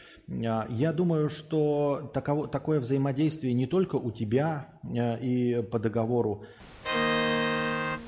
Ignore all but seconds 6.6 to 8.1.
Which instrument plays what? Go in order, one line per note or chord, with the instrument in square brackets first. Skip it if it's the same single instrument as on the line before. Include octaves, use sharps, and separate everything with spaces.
[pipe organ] D#3 C5 [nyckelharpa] A#3 D#5